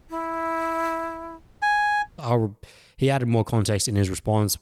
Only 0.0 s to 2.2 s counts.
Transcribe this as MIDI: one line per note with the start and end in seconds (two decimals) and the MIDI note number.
0.10 1.36 64
1.62 2.02 80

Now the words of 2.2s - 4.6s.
I'll, he added more context in his response.